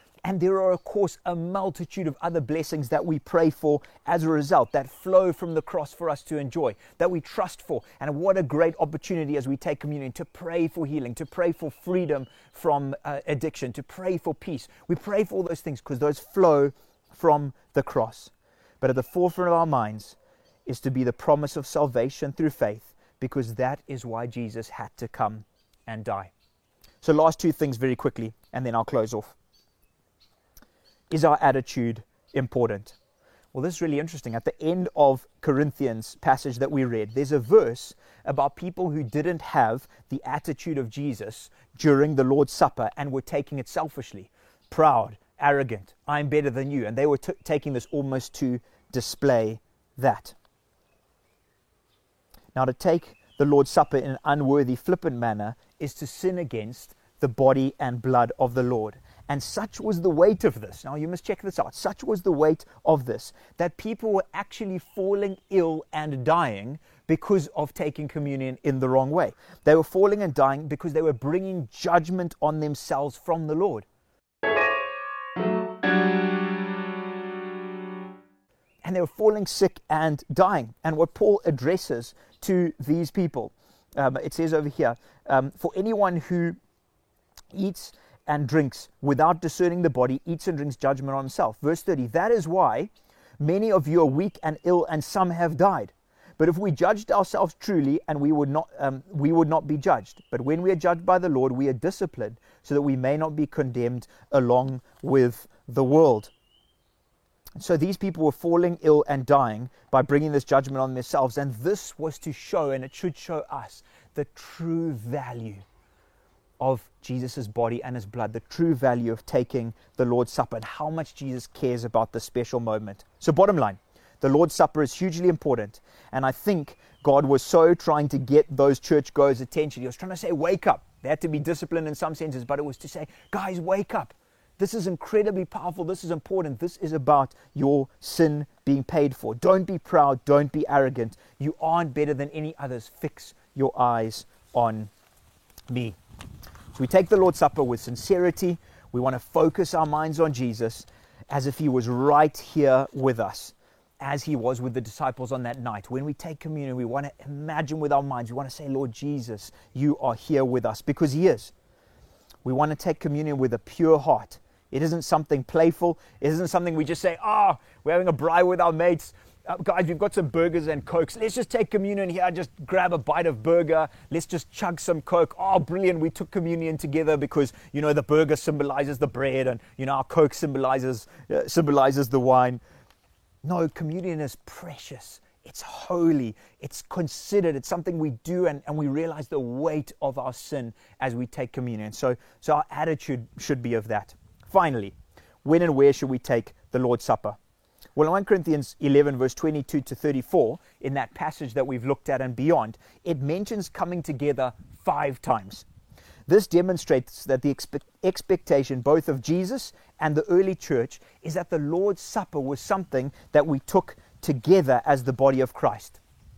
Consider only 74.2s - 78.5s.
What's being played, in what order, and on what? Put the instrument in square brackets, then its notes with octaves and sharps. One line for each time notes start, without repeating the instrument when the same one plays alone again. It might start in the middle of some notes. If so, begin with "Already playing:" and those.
[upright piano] G#4 A4 C#5 E5 C#6 G#6
C5 C#5 D6 A#6 D#7
F#3 A3
[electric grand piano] F#3 G3 D4 F#5 G#6